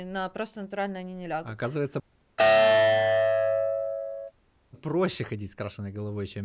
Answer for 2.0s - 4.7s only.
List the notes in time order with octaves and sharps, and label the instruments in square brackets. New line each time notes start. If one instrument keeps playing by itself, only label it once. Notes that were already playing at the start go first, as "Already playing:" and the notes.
[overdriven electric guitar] C#5 E5